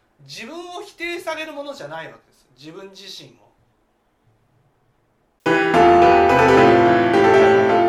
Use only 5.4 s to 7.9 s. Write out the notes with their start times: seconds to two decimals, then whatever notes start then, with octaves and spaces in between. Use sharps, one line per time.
5.46 E3 G4 B4
5.74 E2 F4 A4
6.02 E2 G4 B4
6.29 C3 B4
6.39 A4
6.48 G4 B4
6.57 A2 F4 A4
6.86 E3
7.13 A2 G4
7.24 A4
7.34 E4 G4
7.41 A2
7.69 F4 A4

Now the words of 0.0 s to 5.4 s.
自分を否定されるものじゃないわけです自分自身を。